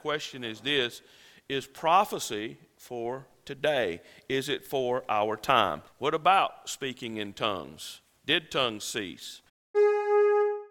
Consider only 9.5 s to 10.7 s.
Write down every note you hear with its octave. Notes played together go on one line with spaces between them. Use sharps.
G#4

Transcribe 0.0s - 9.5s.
question is this Is prophecy for today? Is it for our time? What about speaking in tongues? Did tongues cease?